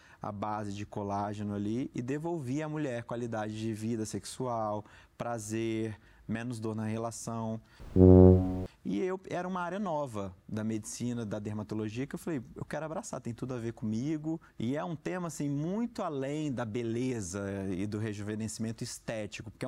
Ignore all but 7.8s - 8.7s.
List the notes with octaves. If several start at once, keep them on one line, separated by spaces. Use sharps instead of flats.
F#2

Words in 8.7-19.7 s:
E eu era uma área nova da medicina, da dermatologia, que eu falei, eu quero abraçar, tem tudo a ver comigo. E é um tema assim muito além da beleza e do rejuvenescimento estético, porque é